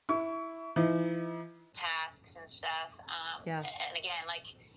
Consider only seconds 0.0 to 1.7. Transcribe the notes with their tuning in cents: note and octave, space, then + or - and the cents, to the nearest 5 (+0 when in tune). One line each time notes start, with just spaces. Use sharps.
E4 -5 C#6 +25
E3 +45 D#4 +45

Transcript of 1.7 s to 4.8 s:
tasks and stuff. Um, Yeah. And again, like